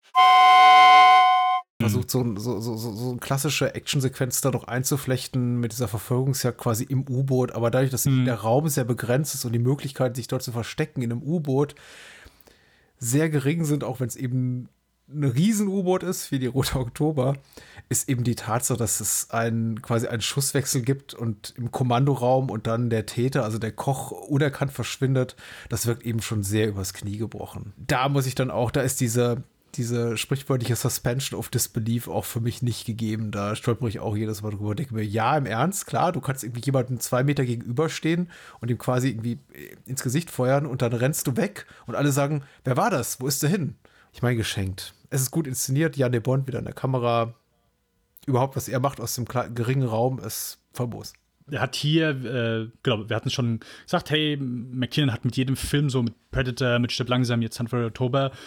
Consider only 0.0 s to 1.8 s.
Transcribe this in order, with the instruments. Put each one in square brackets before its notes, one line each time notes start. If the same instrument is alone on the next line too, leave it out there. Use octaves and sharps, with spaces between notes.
[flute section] F#5 C6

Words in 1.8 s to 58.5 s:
versucht, so, so, so, so eine klassische Actionsequenz da noch einzuflechten mit dieser Verfolgungsjagd quasi im U-Boot, aber dadurch, dass mhm. der Raum sehr begrenzt ist und die Möglichkeit, sich dort zu verstecken in einem U-Boot sehr gering sind, auch wenn es eben ein Riesen-U-Boot ist, wie die Rote Oktober, ist eben die Tatsache, dass es ein, quasi einen Schusswechsel gibt und im Kommandoraum und dann der Täter, also der Koch, unerkannt verschwindet. Das wirkt eben schon sehr übers Knie gebrochen. Da muss ich dann auch, da ist diese, diese sprichwörtliche Suspension of Disbelief auch für mich nicht gegeben. Da stolper ich auch jedes Mal drüber. Denke mir, ja, im Ernst, klar, du kannst irgendwie jemanden zwei Meter gegenüberstehen und ihm quasi irgendwie ins Gesicht feuern und dann rennst du weg und alle sagen, wer war das? Wo ist der hin? Ich meine, geschenkt. Es ist gut inszeniert. Jan de Bond wieder in der Kamera. Überhaupt, was er macht aus dem geringen Raum, ist famos er hat hier, äh, genau, wir hatten schon gesagt, hey, McKinnon hat mit jedem Film, so mit Predator, mit Stipp langsam, jetzt Hunt Oktober,